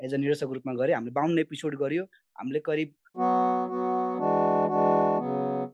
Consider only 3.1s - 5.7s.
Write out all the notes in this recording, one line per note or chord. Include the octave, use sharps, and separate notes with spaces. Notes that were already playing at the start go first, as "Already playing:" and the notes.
F#3 B3 F#4
F#3 B3 F#4
E3 G#3 D4 F#4
E3 G#3 D4 F#4
C#3 F#3 B3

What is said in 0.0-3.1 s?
एज अ निर्देशकको रूपमा गरेँ। हामीले बाहुन्न एपिसोड गऱ्यो हामीले करिब